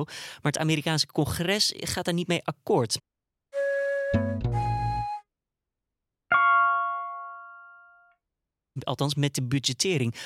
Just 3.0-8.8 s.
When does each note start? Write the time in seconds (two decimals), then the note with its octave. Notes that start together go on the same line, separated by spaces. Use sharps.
3.54 C#5
4.14 G2 A3 B3
4.41 A1 A#2
4.54 G#5
6.32 F5 C#6